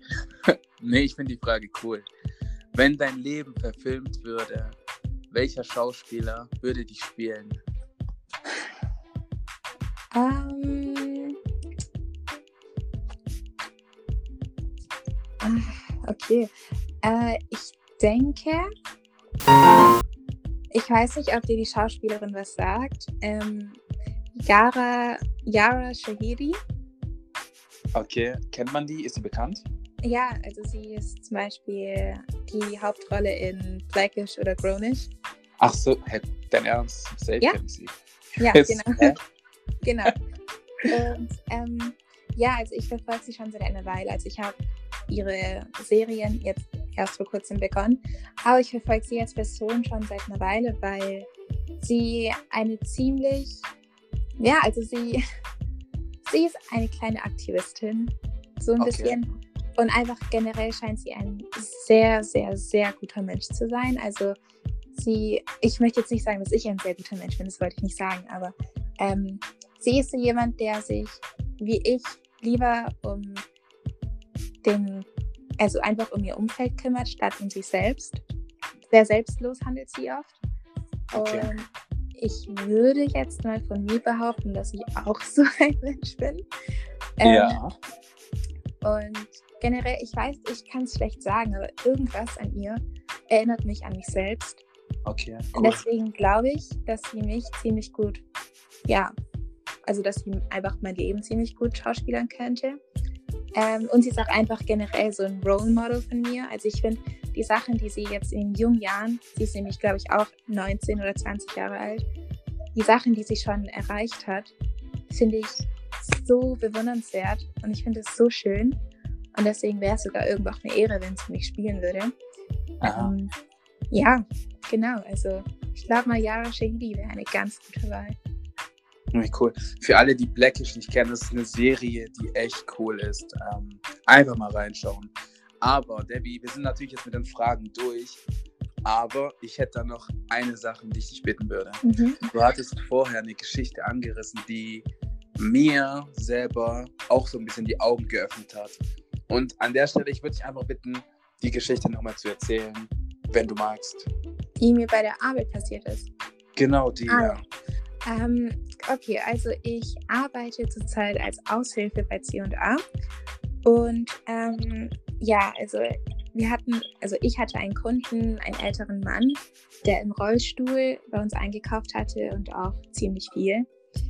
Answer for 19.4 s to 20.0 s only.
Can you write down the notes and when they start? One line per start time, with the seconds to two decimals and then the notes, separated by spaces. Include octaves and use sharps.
19.47 C#3 A#5
19.63 F3 A3 C4 A#5
19.78 A#2 C6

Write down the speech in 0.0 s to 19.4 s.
nee, ich finde die Frage cool. Wenn dein Leben verfilmt würde, welcher Schauspieler würde dich spielen? Ähm. Okay. Äh, ich denke,